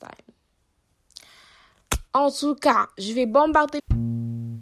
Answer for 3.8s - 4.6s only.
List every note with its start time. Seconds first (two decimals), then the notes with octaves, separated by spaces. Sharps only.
3.90 A#2